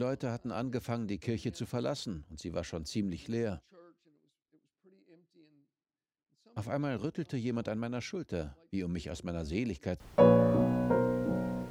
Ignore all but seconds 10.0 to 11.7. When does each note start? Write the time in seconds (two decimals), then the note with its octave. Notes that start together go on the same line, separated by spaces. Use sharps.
10.18 A#1 A#2 B4 C#5
10.54 B1 B2
10.90 B1 B2 A#4 C5
11.26 B1 B2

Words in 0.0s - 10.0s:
Leute hatten angefangen, die Kirche zu verlassen, und sie war schon ziemlich leer. Auf einmal rüttelte jemand an meiner Schulter, wie um mich aus meiner Seligkeit